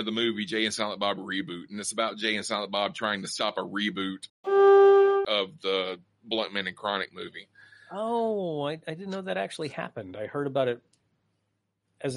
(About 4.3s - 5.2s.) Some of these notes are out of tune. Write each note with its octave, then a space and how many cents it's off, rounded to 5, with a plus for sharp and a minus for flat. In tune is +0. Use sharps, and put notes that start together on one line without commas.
G4 +15